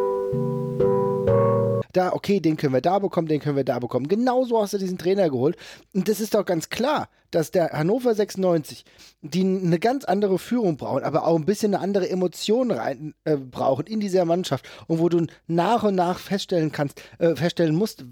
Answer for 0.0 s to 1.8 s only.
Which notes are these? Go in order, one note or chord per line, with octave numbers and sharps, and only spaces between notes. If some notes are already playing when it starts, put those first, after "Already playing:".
Already playing: G4 B4
C#3 E3 A#3
A#2 G3 A#3 G4 B4
A#2 G3 A#3 A#4 C#5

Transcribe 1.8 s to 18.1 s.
Da, okay, den können wir da bekommen, den können wir da bekommen. Genauso hast du diesen Trainer geholt. Und das ist doch ganz klar, dass der Hannover 96, die eine ganz andere Führung brauchen, aber auch ein bisschen eine andere Emotion rein äh, brauchen in dieser Mannschaft und wo du nach und nach feststellen kannst, äh, feststellen musst,